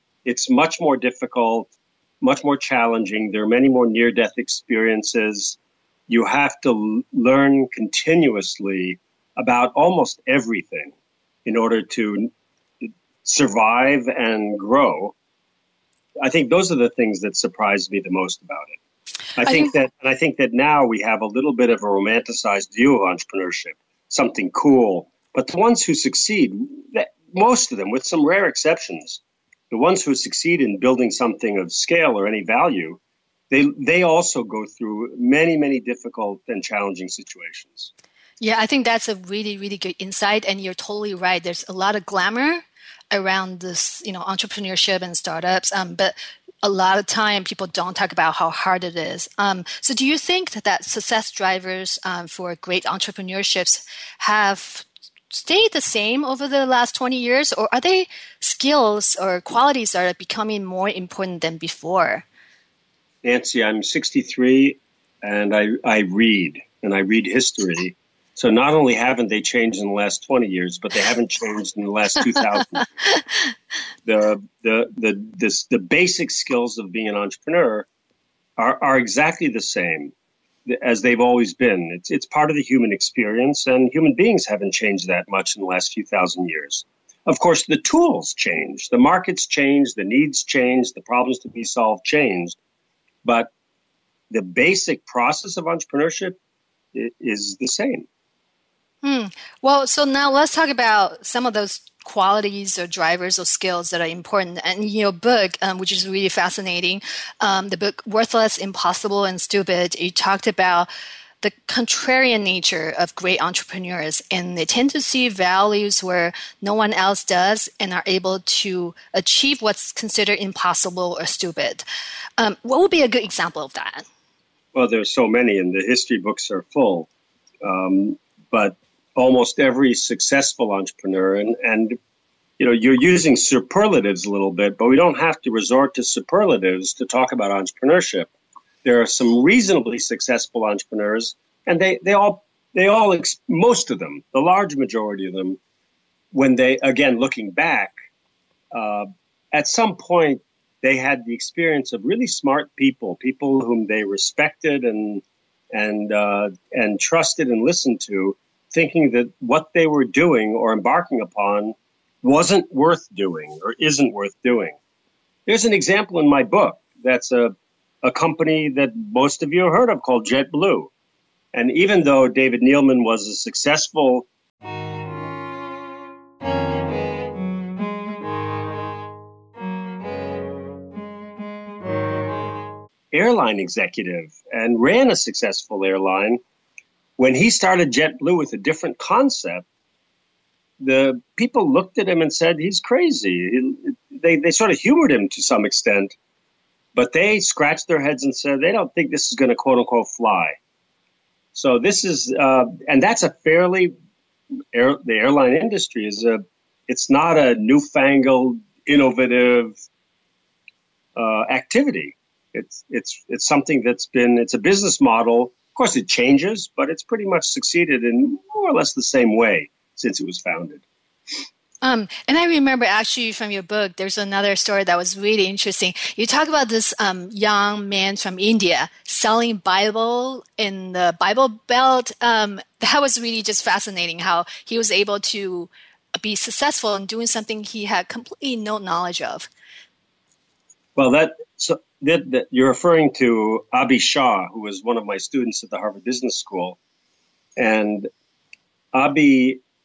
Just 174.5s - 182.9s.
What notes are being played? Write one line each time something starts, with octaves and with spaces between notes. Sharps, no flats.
G#2 D#3 D#4 F#4
C#4 F4
F2 D#3 A#3 C#4
G#3 B3
F#3
G#3
G#2 D#3 G#3
G#3
F#3 A#3
F#2 C#3 G#3 B3
G#3
G#3
G#2 D#3 F#3
G#3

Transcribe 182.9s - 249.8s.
airline executive and ran a successful airline, when he started JetBlue with a different concept, the people looked at him and said he's crazy. They they sort of humored him to some extent, but they scratched their heads and said they don't think this is going to quote unquote fly. So this is uh, and that's a fairly air, the airline industry is a it's not a newfangled innovative uh, activity. It's it's it's something that's been it's a business model of course, it changes, but it's pretty much succeeded in more or less the same way since it was founded. Um, and I remember actually from your book, there's another story that was really interesting. You talk about this um, young man from India selling Bible in the Bible Belt. Um, that was really just fascinating how he was able to be successful in doing something he had completely no knowledge of. Well, that so that, that you're referring to Avi Shah, who was one of my students at the Harvard Business School, and Avi